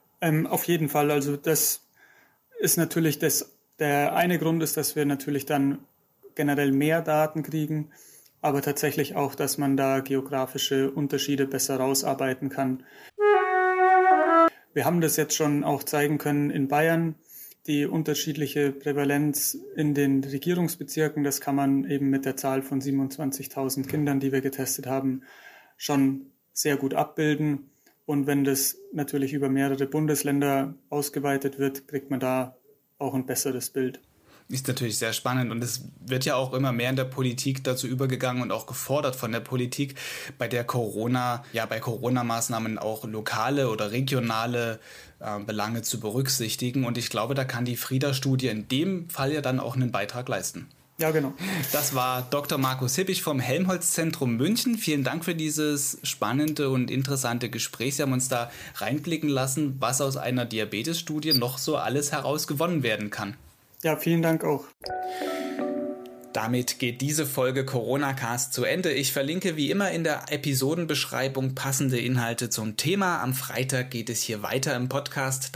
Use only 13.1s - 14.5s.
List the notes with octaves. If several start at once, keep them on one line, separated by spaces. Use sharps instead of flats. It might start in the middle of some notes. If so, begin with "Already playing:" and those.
G#4
F#4
D#4
F#4
E4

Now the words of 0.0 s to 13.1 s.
Ähm, auf jeden Fall. Also das ist natürlich das, der eine Grund ist, dass wir natürlich dann generell mehr Daten kriegen, aber tatsächlich auch, dass man da geografische Unterschiede besser rausarbeiten kann.